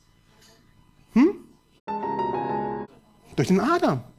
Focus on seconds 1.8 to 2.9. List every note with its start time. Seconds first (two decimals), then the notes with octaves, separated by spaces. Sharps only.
1.87 G#3 A5
2.03 C#2 A#5
2.18 B2 A#5
2.33 C#2 G#5
2.49 G#3 A5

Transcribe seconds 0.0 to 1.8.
Hm?